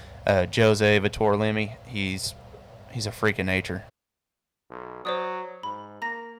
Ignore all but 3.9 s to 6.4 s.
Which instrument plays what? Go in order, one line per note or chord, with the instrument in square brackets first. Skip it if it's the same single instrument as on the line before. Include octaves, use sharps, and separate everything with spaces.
[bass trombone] B1
[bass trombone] F#3 [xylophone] C5 D5 D#6
[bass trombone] G#2 [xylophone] B5
[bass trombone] A#3 [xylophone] A#5 A#6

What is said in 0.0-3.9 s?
Uh, Jose Vitor Leme, he's he's a freak of nature.